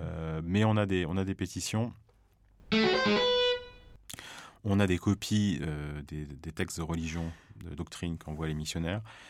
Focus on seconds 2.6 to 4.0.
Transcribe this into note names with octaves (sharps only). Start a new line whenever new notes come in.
A3
F#4
C5
G#3
B4